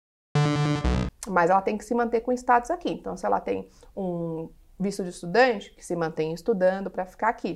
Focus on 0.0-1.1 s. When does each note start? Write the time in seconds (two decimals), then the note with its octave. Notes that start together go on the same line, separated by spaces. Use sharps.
0.35 D3
0.84 B1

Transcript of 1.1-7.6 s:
Mas ela tem que se manter com status aqui. Então, se ela tem um visto de estudante, que se mantenha estudando para ficar aqui.